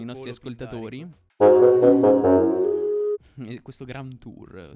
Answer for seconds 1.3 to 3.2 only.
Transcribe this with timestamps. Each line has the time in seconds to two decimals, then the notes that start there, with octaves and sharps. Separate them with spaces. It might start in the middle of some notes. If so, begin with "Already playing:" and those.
1.41 G#2 F#4
1.62 B2
1.82 B2 C#4
2.03 G#2
2.23 F#2 C#4
2.38 E4
2.52 F#4
2.65 G#4